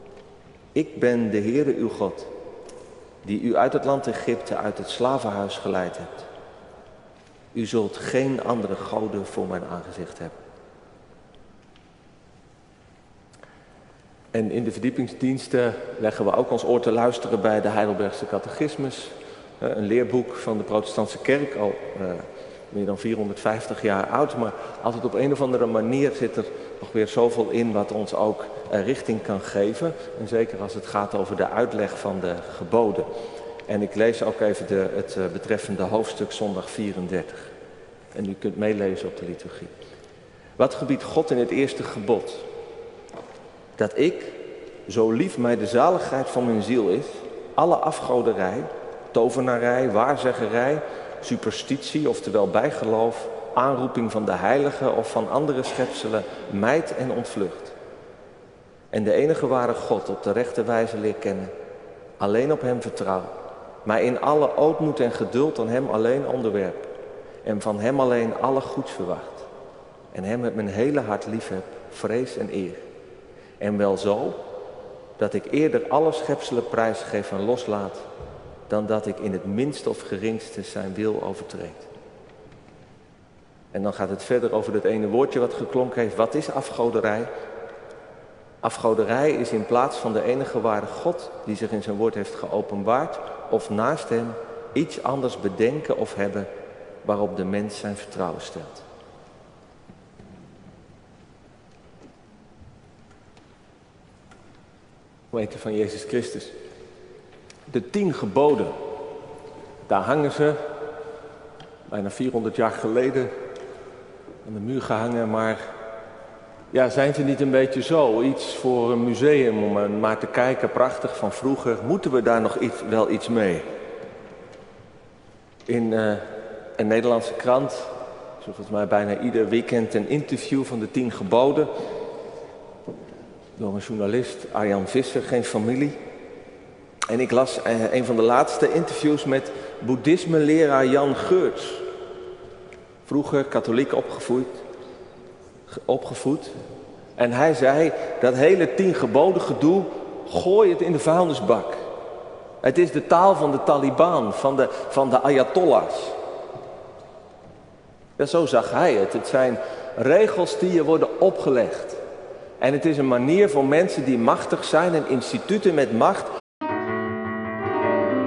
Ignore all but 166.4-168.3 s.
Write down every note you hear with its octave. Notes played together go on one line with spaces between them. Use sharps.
D#4
A2 F#4
A2
A2
A2
A2
G4
A2 F#4
D#4
A2 D4
A2
C4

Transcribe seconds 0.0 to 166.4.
Ik ben de Heere uw God, die u uit het land Egypte, uit het slavenhuis geleid hebt. U zult geen andere goden voor mijn aangezicht hebben. En in de verdiepingsdiensten leggen we ook ons oor te luisteren bij de Heidelbergse Catechismus. Een leerboek van de protestantse kerk, al uh, meer dan 450 jaar oud. Maar altijd op een of andere manier zit er nog weer zoveel in wat ons ook uh, richting kan geven. En zeker als het gaat over de uitleg van de geboden. En ik lees ook even de, het uh, betreffende hoofdstuk zondag 34. En u kunt meelezen op de liturgie. Wat gebiedt God in het eerste gebod? Dat ik, zo lief mij de zaligheid van mijn ziel is, alle afgoderij, tovenarij, waarzeggerij, superstitie, oftewel bijgeloof, aanroeping van de heilige of van andere schepselen, mijt en ontvlucht. En de enige ware God op de rechte wijze leer kennen, alleen op Hem vertrouw, maar in alle ootmoed en geduld aan Hem alleen onderwerp en van Hem alleen alle goeds verwacht en Hem met mijn hele hart lief heb, vrees en eer. En wel zo dat ik eerder alle schepselen prijsgeef en loslaat, dan dat ik in het minste of geringste zijn wil overtreed. En dan gaat het verder over dat ene woordje wat geklonken heeft. Wat is afgoderij? Afgoderij is in plaats van de enige ware God die zich in zijn woord heeft geopenbaard, of naast hem iets anders bedenken of hebben waarop de mens zijn vertrouwen stelt. Van Jezus Christus. De tien geboden, daar hangen ze, bijna 400 jaar geleden, aan de muur gehangen, maar Ja, zijn ze niet een beetje zo? Iets voor een museum om maar te kijken, prachtig van vroeger. Moeten we daar nog iets, wel iets mee? In uh, een Nederlandse krant, volgens mij bijna ieder weekend een interview van de tien geboden. Door een journalist, Arjan Visser, geen familie. En ik las uh, een van de laatste interviews met boeddhisme-leraar Jan Geurts. Vroeger katholiek opgevoed, opgevoed. En hij zei, dat hele tien geboden gedoe, gooi het in de vuilnisbak. Het is de taal van de Taliban, van de, van de Ayatollahs. Ja, zo zag hij het. Het zijn regels die je worden opgelegd. En het is een manier voor mensen die machtig zijn en instituten met macht